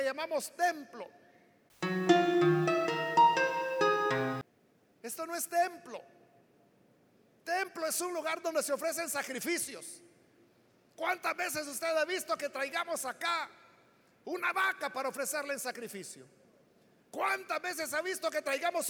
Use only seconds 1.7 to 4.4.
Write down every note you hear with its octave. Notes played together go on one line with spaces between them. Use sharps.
F#3
F4
D#3
E5
A#4
A#5
C5
G#4
C3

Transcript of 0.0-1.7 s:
llamamos templo.